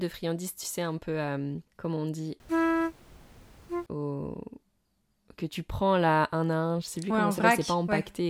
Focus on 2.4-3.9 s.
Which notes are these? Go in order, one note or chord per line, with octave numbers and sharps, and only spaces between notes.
E4
F4